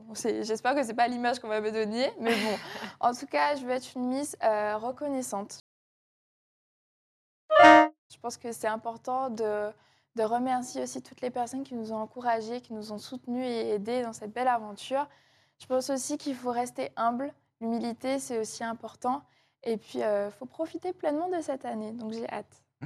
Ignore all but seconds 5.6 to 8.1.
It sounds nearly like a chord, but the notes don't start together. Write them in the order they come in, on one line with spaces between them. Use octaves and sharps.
D#5 D5 F5 D#4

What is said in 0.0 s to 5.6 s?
J'espère que ce n'est pas l'image qu'on va me donner. Mais bon, en tout cas, je veux être une Miss euh, reconnaissante.